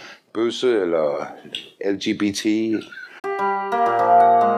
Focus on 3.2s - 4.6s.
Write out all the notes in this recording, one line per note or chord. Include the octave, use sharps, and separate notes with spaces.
G4
G3
A#3
A#2
F3
F#5
G#3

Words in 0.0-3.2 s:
bøsse eller LGBT.